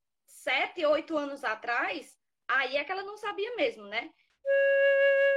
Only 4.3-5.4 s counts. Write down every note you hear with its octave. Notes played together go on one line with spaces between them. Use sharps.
C#5